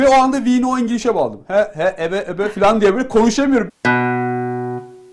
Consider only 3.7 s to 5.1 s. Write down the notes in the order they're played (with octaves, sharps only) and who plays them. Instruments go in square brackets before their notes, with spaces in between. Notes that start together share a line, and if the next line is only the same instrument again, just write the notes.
[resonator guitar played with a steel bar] B2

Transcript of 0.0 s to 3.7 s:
Ve o anda V'ni o İngilizce bağladım. He he ebe ebe falan diye böyle konuşamıyorum.